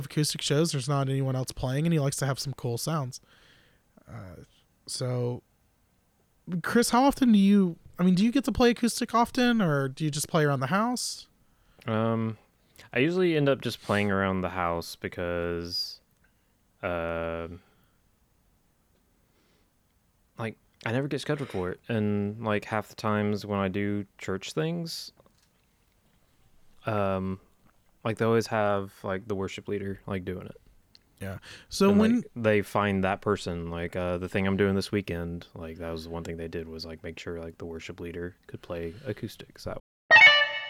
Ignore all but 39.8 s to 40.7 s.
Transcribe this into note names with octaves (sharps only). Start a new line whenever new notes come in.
D#5
A5
F#5
D5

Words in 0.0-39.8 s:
of acoustic shows. There's not anyone else playing, and he likes to have some cool sounds. Uh, so, Chris, how often do you? I mean, do you get to play acoustic often, or do you just play around the house? Um, I usually end up just playing around the house because, uh, like I never get scheduled for it, and like half the times when I do church things, um, like they always have like the worship leader like doing it. Yeah. So And, when like, they find that person, like uh, the thing I'm doing this weekend, like that was the one thing they did was like make sure like the worship leader could play acoustics. That